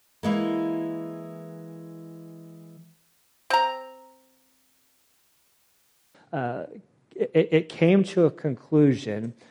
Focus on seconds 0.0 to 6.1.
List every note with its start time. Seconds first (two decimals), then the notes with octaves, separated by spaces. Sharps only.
0.23 E3 G#3 A#3
3.50 C4 A#5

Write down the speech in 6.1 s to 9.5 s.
uh, it, it came to a conclusion